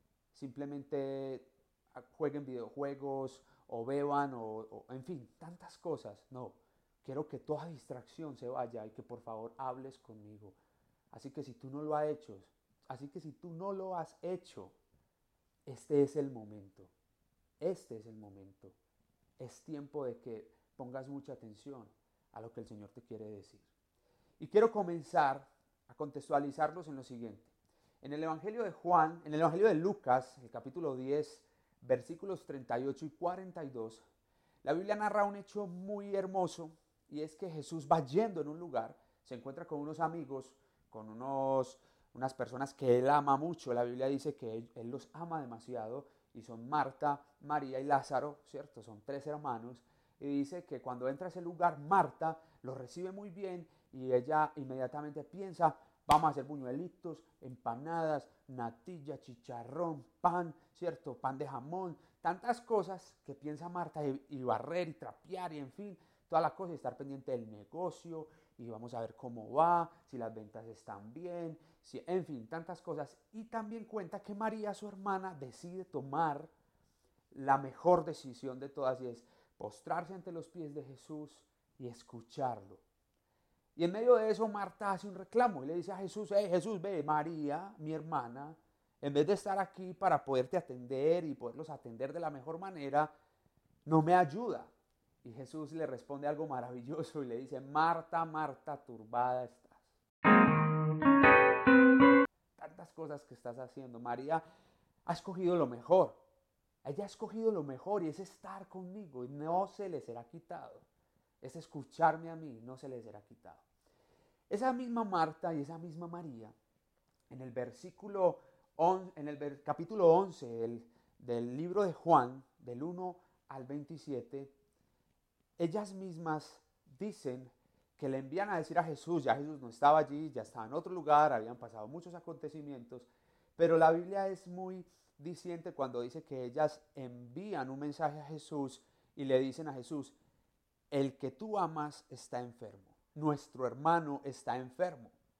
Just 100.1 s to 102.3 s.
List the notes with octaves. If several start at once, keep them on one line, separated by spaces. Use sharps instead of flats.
F#3 G#3 A#3 C4 D#4
D#3
C#4 D#4
G4 A4 B4 C#5 D#5
C4 B4
C#4 B4 C5